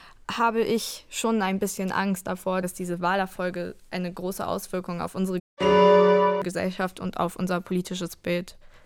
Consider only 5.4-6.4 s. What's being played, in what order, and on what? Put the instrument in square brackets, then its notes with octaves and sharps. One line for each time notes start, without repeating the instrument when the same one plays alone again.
[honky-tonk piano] F#3 F7 [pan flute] G#4 [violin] D5 [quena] B5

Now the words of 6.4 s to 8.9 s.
Gesellschaft und auf unser politisches Bild